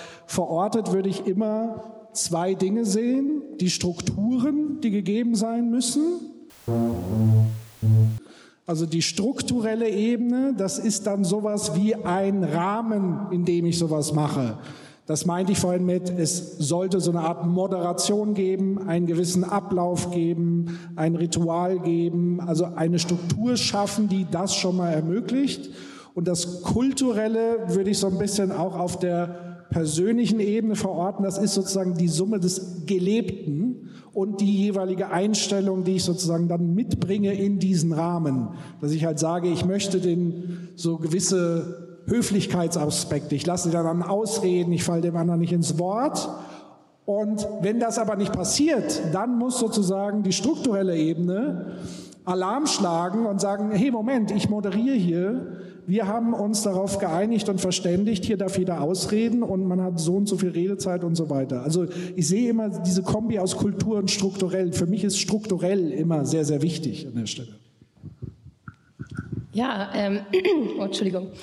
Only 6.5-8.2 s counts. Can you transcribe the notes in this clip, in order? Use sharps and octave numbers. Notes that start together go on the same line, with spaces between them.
A#2
F2
F#2
A2
A2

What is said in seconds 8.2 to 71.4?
Also die strukturelle Ebene, das ist dann sowas wie ein Rahmen, in dem ich sowas mache. Das meinte ich vorhin mit, es sollte so eine Art Moderation geben, einen gewissen Ablauf geben, ein Ritual geben, also eine Struktur schaffen, die das schon mal ermöglicht. Und das Kulturelle würde ich so ein bisschen auch auf der persönlichen Ebene verorten. Das ist sozusagen die Summe des Gelebten und die jeweilige Einstellung, die ich sozusagen dann mitbringe in diesen Rahmen. Dass ich halt sage, ich möchte den so gewisse Höflichkeitsaspekte, ich lasse den dann ausreden, ich falle dem anderen nicht ins Wort. Und wenn das aber nicht passiert, dann muss sozusagen die strukturelle Ebene Alarm schlagen und sagen, hey Moment, ich moderiere hier, wir haben uns darauf geeinigt und verständigt, hier darf jeder ausreden und man hat so und so viel Redezeit und so weiter. Also ich sehe immer diese Kombi aus Kultur und strukturell. Für mich ist strukturell immer sehr, sehr wichtig an der Stelle. Ja, ähm, oh, Entschuldigung.